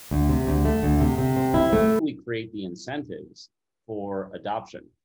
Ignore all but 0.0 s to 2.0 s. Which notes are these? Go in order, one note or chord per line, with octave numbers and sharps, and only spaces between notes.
D2
C3
D2
A3
D2
C3
C3
C4
E4
A3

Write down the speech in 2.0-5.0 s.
we create the incentives for adoption?